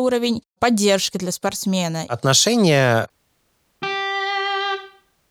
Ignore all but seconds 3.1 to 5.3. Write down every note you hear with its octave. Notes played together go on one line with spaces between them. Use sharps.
G4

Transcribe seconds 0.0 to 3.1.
уровень поддержки для спортсмена. Отношения